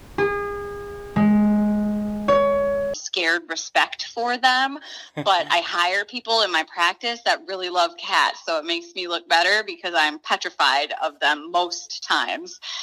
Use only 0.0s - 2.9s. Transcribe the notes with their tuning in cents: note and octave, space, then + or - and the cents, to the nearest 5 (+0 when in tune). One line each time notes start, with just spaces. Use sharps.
G#4 -35
G#3 +10
C#5 +20